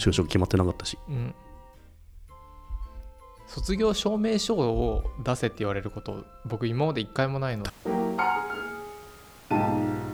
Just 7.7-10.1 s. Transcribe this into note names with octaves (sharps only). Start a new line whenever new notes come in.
F#3 A#3 E4 G4
F#5 G#5 A#5 C6 F6 C#7
G#4
G#4 F6
B1 G#2 F4 G4 A5 D#7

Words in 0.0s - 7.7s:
就職決まってなかったし。うん卒業証明書を出せって言われること僕今まで一回もないので。